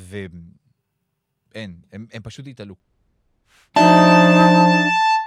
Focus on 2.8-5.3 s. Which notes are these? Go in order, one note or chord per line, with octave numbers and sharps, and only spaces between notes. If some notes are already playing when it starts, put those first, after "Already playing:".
F3 D4 D#4 E5 A5